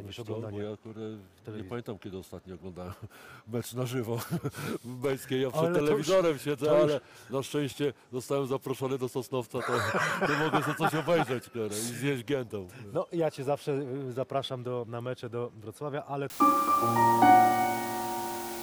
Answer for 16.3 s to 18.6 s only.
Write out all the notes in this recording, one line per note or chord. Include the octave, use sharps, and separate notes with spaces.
C#4 D6
D6
A#2
A#5
C#4 F#5